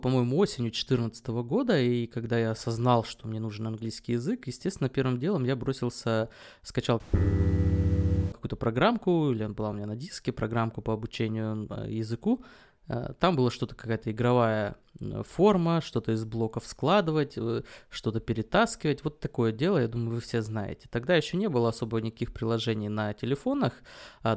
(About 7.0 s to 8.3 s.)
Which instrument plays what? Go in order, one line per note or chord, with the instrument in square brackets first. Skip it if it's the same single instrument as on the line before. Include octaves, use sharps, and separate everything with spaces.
[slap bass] E2 G2